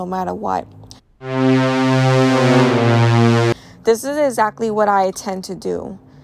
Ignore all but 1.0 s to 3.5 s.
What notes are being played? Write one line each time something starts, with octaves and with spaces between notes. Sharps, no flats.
C3
C3
B2
A#2